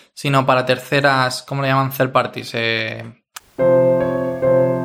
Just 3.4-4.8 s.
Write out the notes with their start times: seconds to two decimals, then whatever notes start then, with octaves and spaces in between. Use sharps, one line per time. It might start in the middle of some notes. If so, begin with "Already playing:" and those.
3.58 C3 F3 C5
4.00 C#5
4.42 C3 F3 C5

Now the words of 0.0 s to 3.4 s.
sino para terceras, ¿cómo le llaman? Third parties. Eh,